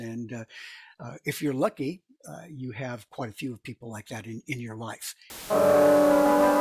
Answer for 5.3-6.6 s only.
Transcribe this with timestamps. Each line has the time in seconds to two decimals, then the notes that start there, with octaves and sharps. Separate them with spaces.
5.50 G2 D3 F#3 G#3
5.76 C#5
6.09 C#4 B4
6.25 B3
6.38 G3 C5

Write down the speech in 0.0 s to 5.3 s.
And uh, uh if you're lucky, uh, you have quite a few of people like that in, in your life.